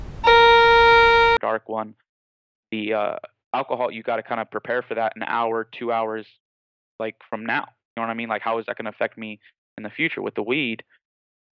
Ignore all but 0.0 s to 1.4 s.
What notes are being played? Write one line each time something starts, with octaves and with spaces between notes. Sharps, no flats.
A#4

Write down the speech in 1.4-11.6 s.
dark one, the uh alcohol you got to kind of prepare for that an hour, 2 hours like from now. You know what I mean? Like how is that going to affect me in the future with the weed?